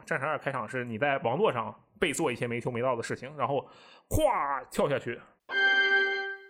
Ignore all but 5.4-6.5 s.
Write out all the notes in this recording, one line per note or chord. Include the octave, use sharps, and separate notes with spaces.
G4 G6 C7